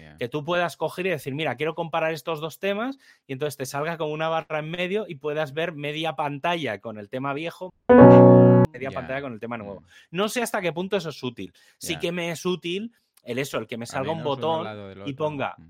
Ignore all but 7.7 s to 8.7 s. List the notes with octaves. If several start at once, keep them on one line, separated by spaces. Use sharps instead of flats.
B3
B2 F#3 C#4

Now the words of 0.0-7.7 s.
que tú puedas coger y decir, mira, quiero comparar estos dos temas y entonces te salga como una barra en medio y puedas ver media pantalla con el tema viejo,